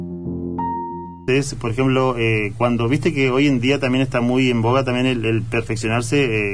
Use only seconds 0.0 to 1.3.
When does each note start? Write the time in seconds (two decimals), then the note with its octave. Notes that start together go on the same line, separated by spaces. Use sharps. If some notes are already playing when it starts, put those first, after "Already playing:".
Already playing: F2
0.10 F3
0.25 F1
0.41 F3
0.57 F3 A#5
0.73 F3
0.90 F2
1.05 F3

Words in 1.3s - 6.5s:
es, por ejemplo, eh, cuando viste que hoy en día también está muy en boga también el, el perfeccionarse